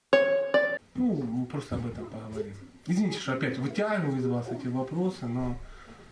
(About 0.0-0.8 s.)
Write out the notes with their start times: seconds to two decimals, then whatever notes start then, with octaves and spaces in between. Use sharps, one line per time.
0.13 C#5
0.54 D5